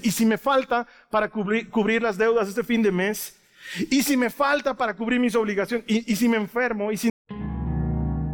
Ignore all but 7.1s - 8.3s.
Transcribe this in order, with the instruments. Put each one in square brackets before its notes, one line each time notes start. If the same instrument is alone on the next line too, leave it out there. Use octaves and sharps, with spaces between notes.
[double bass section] C#2 B2 F#3 A#3 C#4 [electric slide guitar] G#3
[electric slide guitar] D#3
E3
D#3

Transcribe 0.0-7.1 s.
Y si me falta para cubrir, las deudas este fin de mes, y si me falta para cubrir mis obligaciones, y, y, si me enfermo, y si